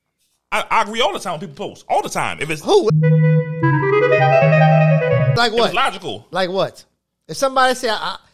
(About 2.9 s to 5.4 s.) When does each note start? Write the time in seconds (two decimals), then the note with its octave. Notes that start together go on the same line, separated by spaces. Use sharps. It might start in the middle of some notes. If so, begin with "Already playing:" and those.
Already playing: D#3
3.03 B4
3.22 B4
3.62 C#3 E4
3.72 D#4
3.82 G4
3.91 G#4
4.01 B4
4.12 D#5
4.21 G5
4.32 E5
4.41 D#3 C#5
4.51 D#5
4.61 G5
4.71 E5
4.80 D#5
4.91 C#5
5.01 B4
5.10 B2 C#5
5.20 C#3 D#5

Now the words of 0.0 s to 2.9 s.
I, I agree all the time when people post all the time. If it's Who?